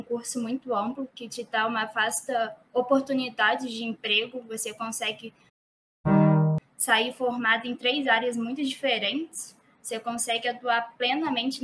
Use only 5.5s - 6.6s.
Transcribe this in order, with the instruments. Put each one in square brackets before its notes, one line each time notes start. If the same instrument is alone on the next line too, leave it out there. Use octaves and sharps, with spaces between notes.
[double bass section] D#3 G3